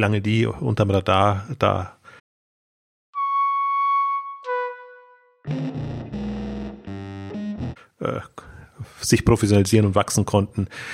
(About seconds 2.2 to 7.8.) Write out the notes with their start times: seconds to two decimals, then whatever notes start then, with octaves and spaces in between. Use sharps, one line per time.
3.17 C#6
4.47 B4
5.47 D3 D#3 G3 C4
5.74 F1 A#2 D3
6.12 B1 G#3
6.87 G2
7.34 G#3
7.57 D1 E2 B2 B3